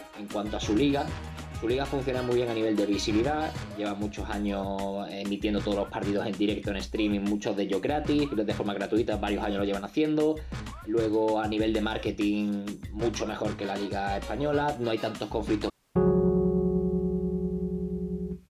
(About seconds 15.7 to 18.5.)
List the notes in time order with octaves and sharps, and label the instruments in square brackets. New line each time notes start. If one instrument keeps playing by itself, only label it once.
[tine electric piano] G#1 C#2 F3 F#3 F#4 G#4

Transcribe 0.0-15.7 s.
en cuanto a su liga, su liga funciona muy bien a nivel de visibilidad, lleva muchos años emitiendo todos los partidos en directo en streaming, muchos de ellos gratis, de forma gratuita, varios años lo llevan haciendo. Luego a nivel de marketing, mucho mejor que la liga española, no hay tantos conflictos